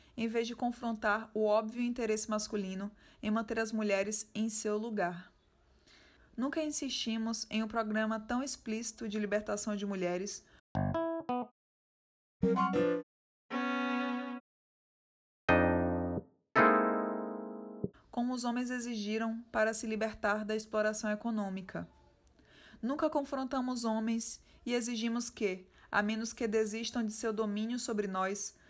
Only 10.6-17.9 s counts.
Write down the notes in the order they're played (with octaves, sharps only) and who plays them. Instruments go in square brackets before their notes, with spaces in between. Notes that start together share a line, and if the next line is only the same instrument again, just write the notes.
[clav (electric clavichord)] G1
E4
B3
[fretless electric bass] F#3 G3 C4 [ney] A#4
[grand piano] F#5 C#6 F6 [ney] C6
[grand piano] F3 D4 [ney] B4
[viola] B3 C#4
[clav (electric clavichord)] F2 D4 D#4 D#5 G5
G#3 A#3 C4 D#4 E4 A4